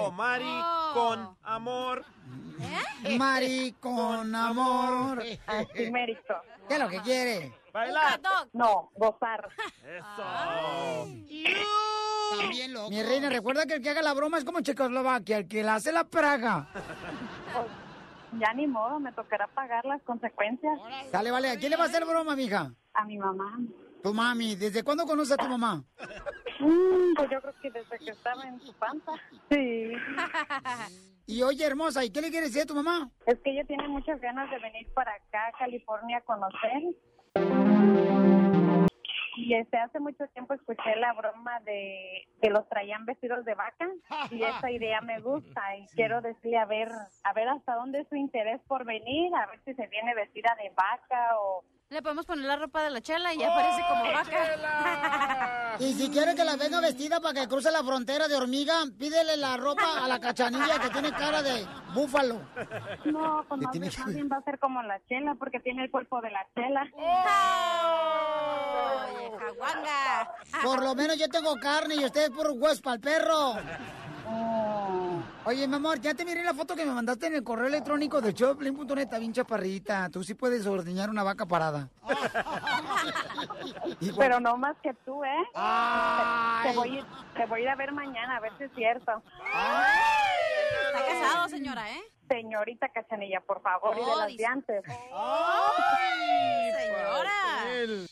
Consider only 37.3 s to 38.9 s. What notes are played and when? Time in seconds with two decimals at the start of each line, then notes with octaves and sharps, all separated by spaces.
37.36 F3 G3
37.51 C4
37.65 F3 G#3
37.80 G4
37.94 F3 G3
38.09 C4
38.24 F3
38.38 G4
38.53 D#3 F3
38.67 G3